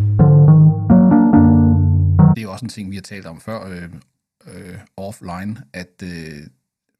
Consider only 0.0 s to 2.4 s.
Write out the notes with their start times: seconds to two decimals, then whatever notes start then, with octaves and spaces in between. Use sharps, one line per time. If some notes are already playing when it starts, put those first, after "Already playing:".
Already playing: G#2
0.19 D3 F3
0.48 D#3
0.90 F#3 A#3
1.11 A#3 D4
1.33 F#2 D3 A#3 D4
2.19 D#3 F#3